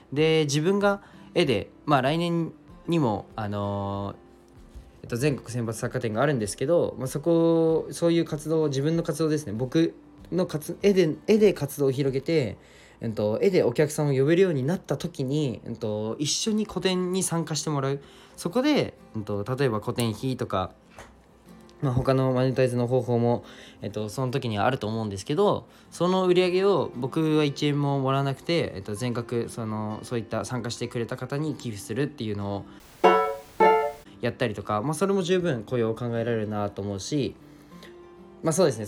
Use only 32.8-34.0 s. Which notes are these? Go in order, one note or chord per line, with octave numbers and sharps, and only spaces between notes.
A4 C#5 F#5 B5
A4 D5 F5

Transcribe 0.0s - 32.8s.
で自分が絵でまあ来年にもあのー、全国選抜作家展があるんですけど、まあ、そこそういう活動自分の活動ですね。僕の絵で絵で活動を広げてえっと、絵でお客さんを呼べるようになった時に、えっと、一緒に個展に参加してもらう。そこで、えっと、例えば個展費とか、まあ、他のマネタイズの方法も、えっと、その時にはあると思うんですけどその売り上げを僕は1円ももらわなくて、えっと、全額そのそういった参加してくれた方に寄付するっていうのを